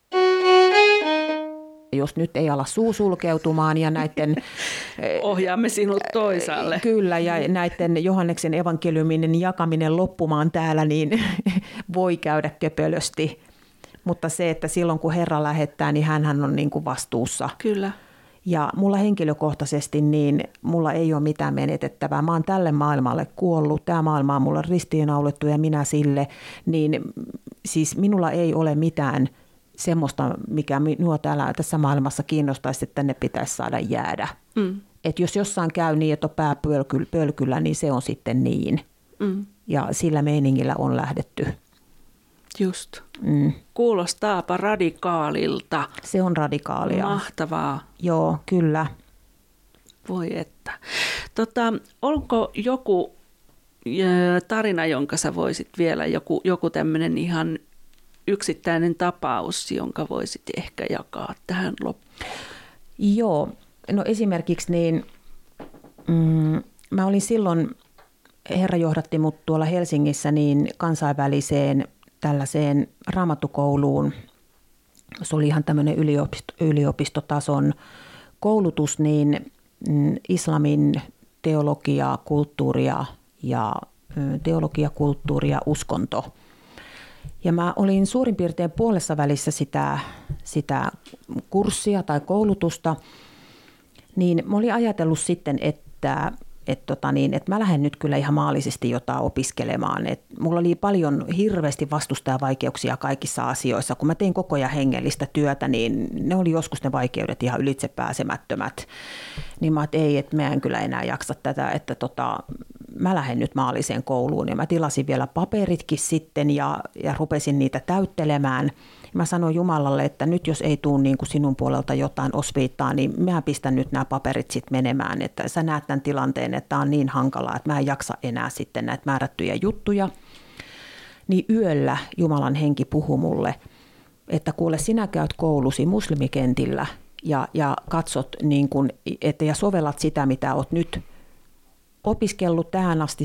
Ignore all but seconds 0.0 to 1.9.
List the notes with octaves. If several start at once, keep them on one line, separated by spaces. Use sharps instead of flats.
F#4
F#4
G#4
D#4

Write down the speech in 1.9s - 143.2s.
jos nyt ei ala suu sulkeutumaan ja näiden... Ohjaamme sinut toisaalle. Kyllä, ja näiden Johanneksen evankeliumin jakaminen loppumaan täällä, niin voi käydä köpölösti. Mutta se, että silloin kun Herra lähettää, niin hän on niin kuin vastuussa. Kyllä. Ja mulla henkilökohtaisesti niin mulla ei ole mitään menetettävää. Mä oon tälle maailmalle kuollut, tämä maailma on mulla ristiinnaulittu ja minä sille. Niin siis minulla ei ole mitään semmoista, mikä minua täällä tässä maailmassa kiinnostaisi, että ne pitäisi saada jäädä. Mm. Et jos jossain käy niin, että on pää pölkyllä, niin se on sitten niin. Mm. Ja sillä meiningillä on lähdetty. Just. Mm. Kuulostaapa radikaalilta. Se on radikaalia. Mahtavaa. Joo, kyllä. Voi että. Tota, onko joku tarina, jonka sä voisit vielä, joku, joku tämmöinen ihan yksittäinen tapaus, jonka voisit ehkä jakaa tähän loppuun? Joo, no esimerkiksi niin mm, mä olin silloin, Herra johdatti mut tuolla Helsingissä niin kansainväliseen tällaiseen raamattukouluun. Se oli ihan tämmöinen yliopisto, yliopistotason koulutus, niin mm, islamin teologia, kulttuuria ja teologia, kulttuuri ja uskonto. Ja mä olin suurin piirtein puolessa välissä sitä, sitä kurssia tai koulutusta, niin mä olin ajatellut sitten, että että tota niin, et mä lähden nyt kyllä ihan maallisesti jotain opiskelemaan. Et mulla oli paljon hirveästi vastustajavaikeuksia kaikissa asioissa. Kun mä tein koko ajan hengellistä työtä, niin ne oli joskus ne vaikeudet ihan ylitse pääsemättömät. Niin mä että ei, että mä en kyllä enää jaksa tätä, että tota, mä lähden nyt maalliseen kouluun. Ja mä tilasin vielä paperitkin sitten ja, ja rupesin niitä täyttelemään– Mä sanoin Jumalalle, että nyt jos ei tule niin kuin sinun puolelta jotain osviittaa, niin mä pistän nyt nämä paperit sitten menemään. Että sä näet tämän tilanteen, että tämä on niin hankalaa, että mä en jaksa enää sitten näitä määrättyjä juttuja. Niin yöllä Jumalan henki puhuu mulle, että kuule sinä käyt koulusi muslimikentillä ja, ja katsot niin kun, että ja sovellat sitä, mitä oot nyt opiskellut tähän asti